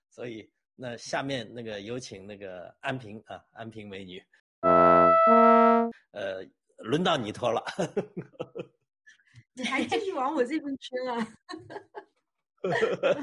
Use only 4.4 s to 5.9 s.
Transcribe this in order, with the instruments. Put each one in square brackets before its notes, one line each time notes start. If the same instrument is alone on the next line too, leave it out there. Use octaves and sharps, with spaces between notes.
[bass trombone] F2 [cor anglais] E5
[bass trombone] A#3